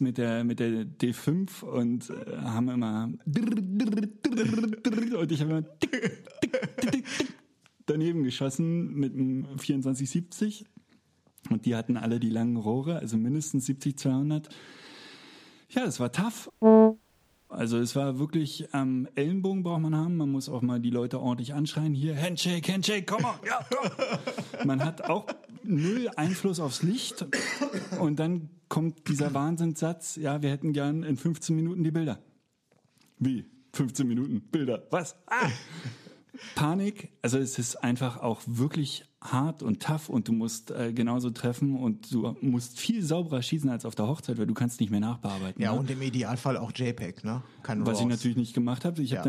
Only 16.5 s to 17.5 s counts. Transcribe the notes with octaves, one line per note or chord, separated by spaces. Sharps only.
A3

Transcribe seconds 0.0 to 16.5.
mit der mit der D5 und äh, haben immer und ich habe immer daneben geschossen mit einem 2470 und die hatten alle die langen Rohre, also mindestens 70 200. Ja, es war tough.